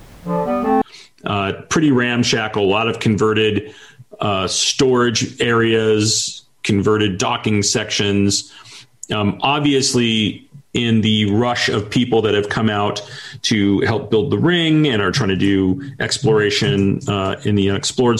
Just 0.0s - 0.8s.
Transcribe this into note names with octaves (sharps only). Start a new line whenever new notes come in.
D3 F3
G3 B3
A3 C4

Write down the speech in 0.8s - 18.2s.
Uh, pretty ramshackle, a lot of converted uh, storage areas, converted docking sections. Um, obviously, in the rush of people that have come out to help build the ring and are trying to do exploration uh, in the unexplored